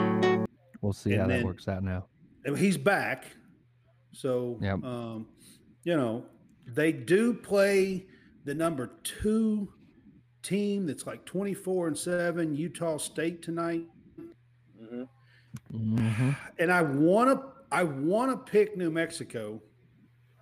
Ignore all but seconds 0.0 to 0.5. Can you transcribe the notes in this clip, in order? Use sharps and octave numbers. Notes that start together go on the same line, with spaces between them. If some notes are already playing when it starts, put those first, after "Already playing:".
Already playing: A2 F#3
F#4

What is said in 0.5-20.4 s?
we'll see how that works out now. He's back, so yep. um, you know they do play the number two team that's like 24 and 7 utah state tonight mm-hmm. Mm-hmm. and i want to i want to pick new mexico